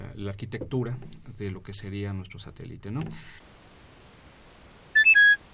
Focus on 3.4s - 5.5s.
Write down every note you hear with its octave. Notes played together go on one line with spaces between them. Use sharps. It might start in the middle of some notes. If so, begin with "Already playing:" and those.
A6
E7
G#6